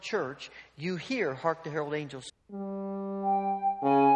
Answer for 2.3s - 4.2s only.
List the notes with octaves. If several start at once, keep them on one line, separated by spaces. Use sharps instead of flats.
G3
G5
C#3 G#5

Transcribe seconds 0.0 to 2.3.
church, you hear Hark the Herald Angels